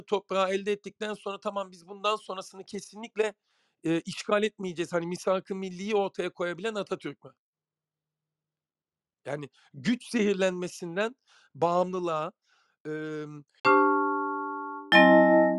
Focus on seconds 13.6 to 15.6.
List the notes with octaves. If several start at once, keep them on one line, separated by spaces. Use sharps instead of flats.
D4 G4 C5 A5 C#6 F6
F#3 C4 E4 D#5 G#5 A5 A#6